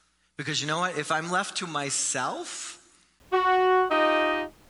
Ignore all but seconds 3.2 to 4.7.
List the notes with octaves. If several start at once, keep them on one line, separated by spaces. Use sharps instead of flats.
F#4
D#4 F4 G4 D#5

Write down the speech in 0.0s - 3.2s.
Because you know what? If I'm left to myself